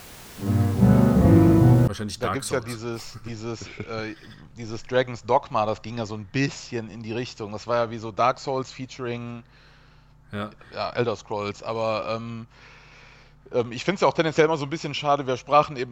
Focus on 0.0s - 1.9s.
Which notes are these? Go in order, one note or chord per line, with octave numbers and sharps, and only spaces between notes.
G2 A#2
D2 B2 F#3 G3 A3
G#1 F#2 A#2 E3 F3
D#2 B2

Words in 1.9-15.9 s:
Wahrscheinlich Da gibt es ja dieses, dieses, äh, dieses Dragon's Dogma, das ging ja so ein bisschen in die Richtung. Das war ja wie so Dark Souls featuring ja. ja Elder Scrolls, aber ähm, ähm, ich finde es ja auch tendenziell immer so ein bisschen schade, wir sprachen eben